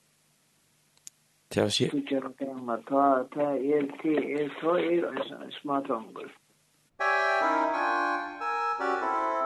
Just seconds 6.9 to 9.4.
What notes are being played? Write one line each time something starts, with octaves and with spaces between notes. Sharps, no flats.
G4 C#5 D5 E5 G5 G#5
C#4 D#4 E4 A#4
D4 F4 G5 G#5 C#6
A#4 G#5 E6
C#4 F#4 G4 D5
C4 E4 A4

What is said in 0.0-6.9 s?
Det var sier. Det er det er det er ta, er smadrangur.